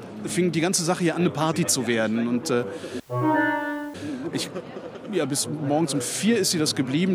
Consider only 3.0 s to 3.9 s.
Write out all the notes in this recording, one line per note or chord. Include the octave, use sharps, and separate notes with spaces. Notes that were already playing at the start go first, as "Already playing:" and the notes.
B2
D#4
D4